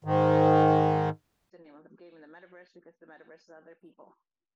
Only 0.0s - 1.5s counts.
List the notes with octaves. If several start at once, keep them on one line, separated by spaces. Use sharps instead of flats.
G#2 D#3